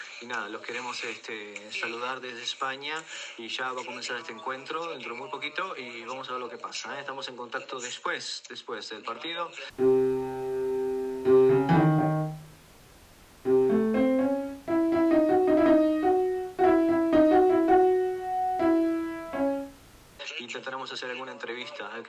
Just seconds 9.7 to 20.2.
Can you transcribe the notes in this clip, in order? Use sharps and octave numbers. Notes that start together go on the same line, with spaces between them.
C3
C3
C#3
E3
D#3
D#3
C3
A3
C4
C#4
E4
E4
D#4
F#4
D#4
E4
D#4
F#4
F#4
E4
E4
D#4
F#4
E4
F#4
E4
C#4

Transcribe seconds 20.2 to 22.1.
Intentaremos hacer alguna entrevista, ¿ok?